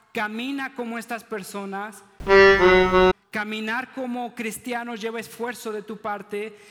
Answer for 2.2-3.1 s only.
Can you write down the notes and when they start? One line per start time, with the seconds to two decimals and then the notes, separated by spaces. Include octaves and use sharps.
2.29 G3
2.60 F#3
2.92 F#3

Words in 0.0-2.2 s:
camina como estas personas.